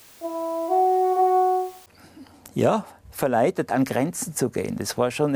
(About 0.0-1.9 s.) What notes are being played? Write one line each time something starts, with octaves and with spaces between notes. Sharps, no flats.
E4
F#4
F#4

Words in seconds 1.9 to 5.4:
ja, verleitet, an Grenzen zu gehen. Das war schon